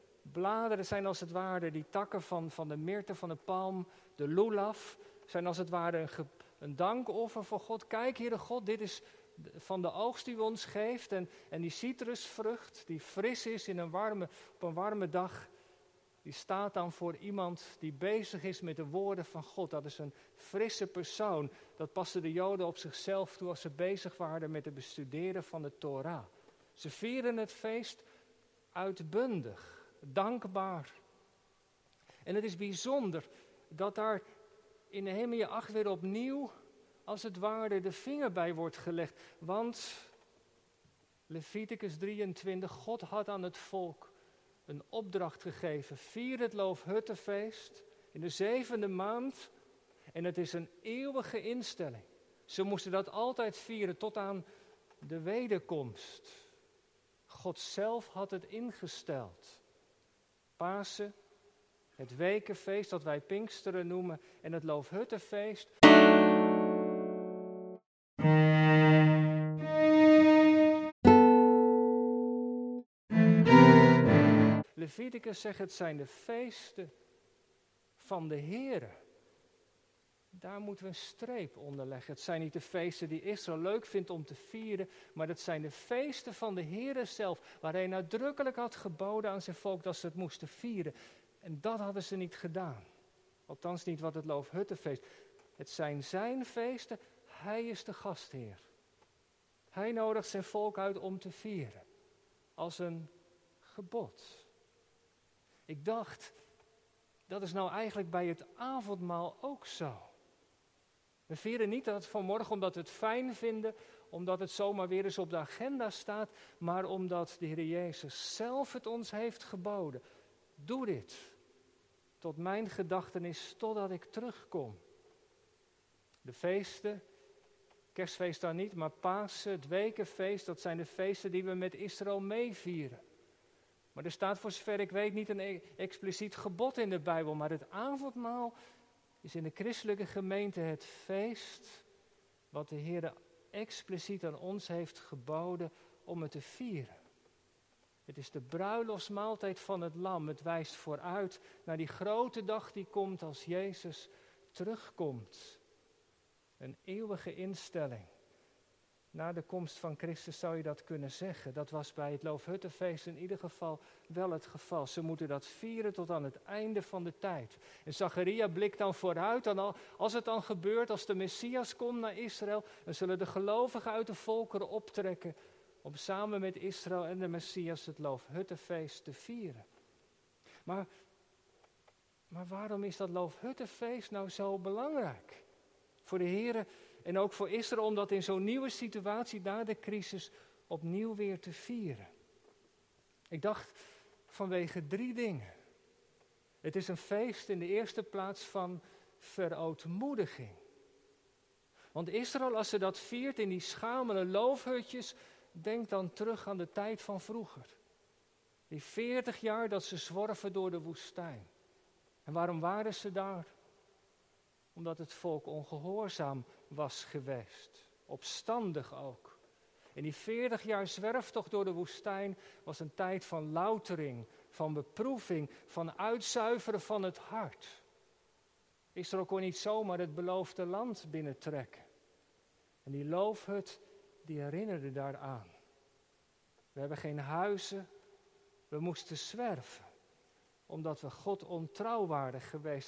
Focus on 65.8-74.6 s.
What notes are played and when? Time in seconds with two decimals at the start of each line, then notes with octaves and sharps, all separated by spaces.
65.83 F#3 A3 D4 D#4
68.21 D#3
69.60 D#4
71.05 B3 A4
73.11 E3 F3 A3
73.47 C3 E3 B3 A#4 B4
74.06 A2 D#3 D4